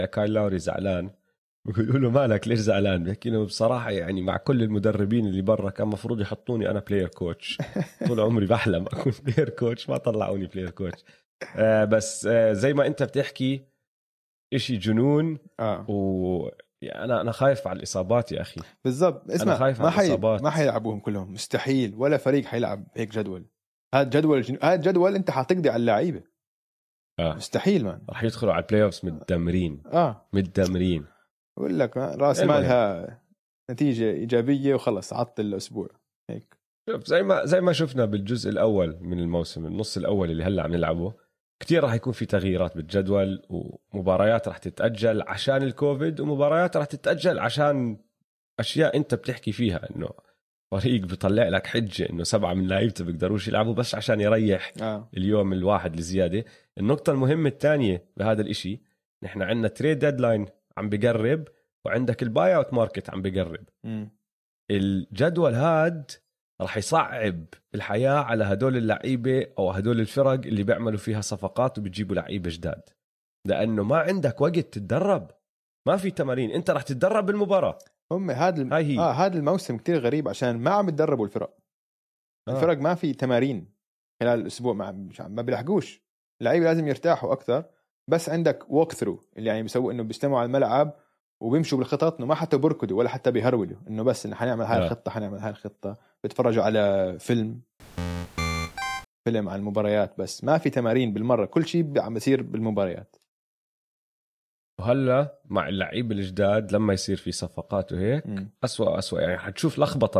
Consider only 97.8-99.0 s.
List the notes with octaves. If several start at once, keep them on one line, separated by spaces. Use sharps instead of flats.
F2
E2 D6 C7
G5 C6